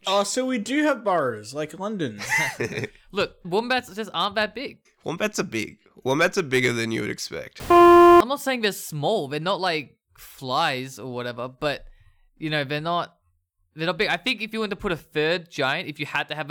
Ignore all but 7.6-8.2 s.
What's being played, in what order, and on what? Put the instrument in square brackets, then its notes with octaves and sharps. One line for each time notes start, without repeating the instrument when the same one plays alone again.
[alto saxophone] F4